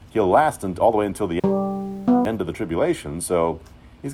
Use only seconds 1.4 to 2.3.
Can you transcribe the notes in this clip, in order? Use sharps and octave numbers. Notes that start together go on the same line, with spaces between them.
G3
B3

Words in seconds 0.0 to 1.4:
he'll last and all the way until the